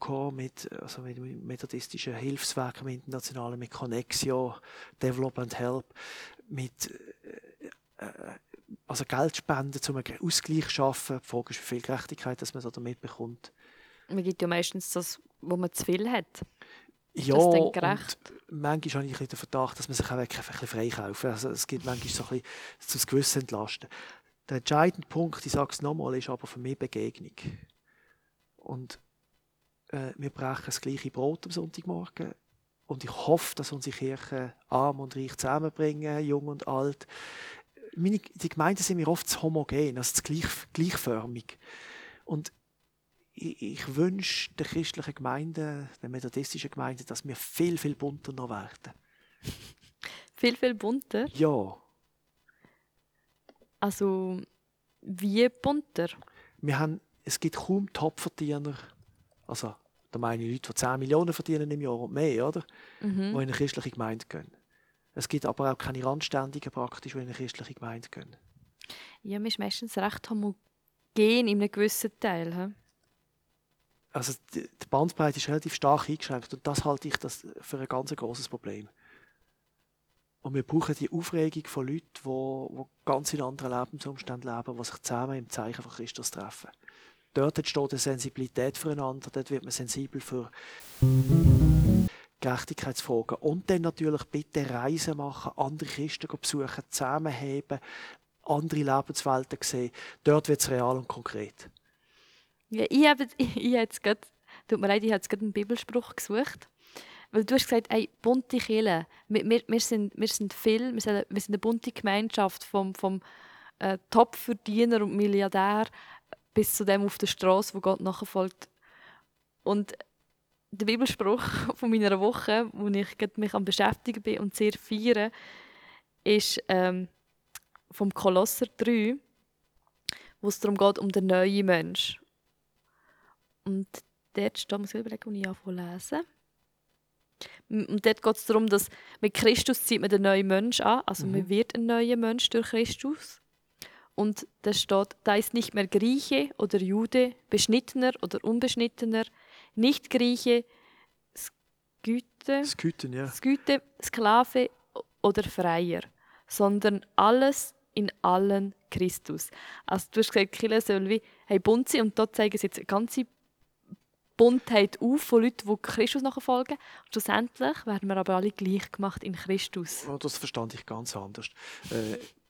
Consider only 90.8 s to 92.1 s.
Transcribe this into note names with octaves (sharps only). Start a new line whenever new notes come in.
C3
C#3 E3
D#2 G#2 C3
B1 D#3
A2 F#3